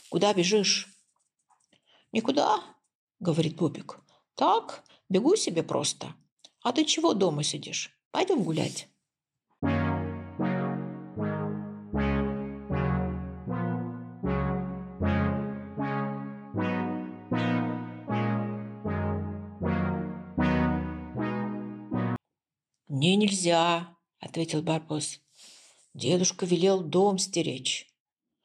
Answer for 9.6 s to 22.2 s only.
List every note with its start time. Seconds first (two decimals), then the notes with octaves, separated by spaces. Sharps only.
9.62 F#2 D#3 A#3 C#4
10.39 C#3 F#3 A#3 D#4
11.16 G#2 D#3 G#3
11.92 C#2 C#3 G#3 C#4
12.69 D#2 C#3 F#3
13.46 A#2 F3 B3
14.23 C#2 C#3 F#3
15.00 F2 C#3 G#3 C#4
15.77 C#3 G#3 C#4
16.54 G#2 F#3 B3 D#4
17.31 A#2 F3 B3 D#4
18.07 A#2 G#3 C#4
18.84 F#2 D#3 G#3
19.60 F2 D#3 F#3 A#3
20.37 D#2 D#3 F#3 B3 D#4
21.14 B2 G#3 D#4
21.91 A#2 F#3 B3 D#4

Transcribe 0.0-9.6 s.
куда бежишь?» «Никуда», говорит Бобик. Так, бегу себе просто. А ты чего дома сидишь? Пойдем гулять.